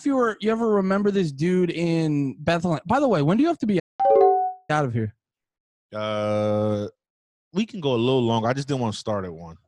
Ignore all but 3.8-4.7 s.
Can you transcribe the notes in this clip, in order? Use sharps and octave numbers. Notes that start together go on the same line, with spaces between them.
G5
C#5
A4
G4
F#5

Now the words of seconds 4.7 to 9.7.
out of here? uh, we can go a little longer. I just didn't want to start at one.